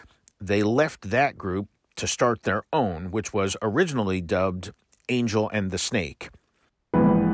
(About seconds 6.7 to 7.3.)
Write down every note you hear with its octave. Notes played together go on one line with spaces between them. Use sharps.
A#1 G#2 E3 B3 B4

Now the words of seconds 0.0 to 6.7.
They left that group to start their own, which was originally dubbed Angel and the Snake.